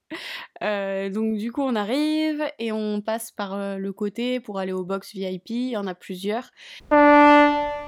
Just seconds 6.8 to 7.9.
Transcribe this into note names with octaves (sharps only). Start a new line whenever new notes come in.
D4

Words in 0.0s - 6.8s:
Euh, donc du coup on arrive et on passe par euh, le côté pour aller au box VIP, il y en a plusieurs.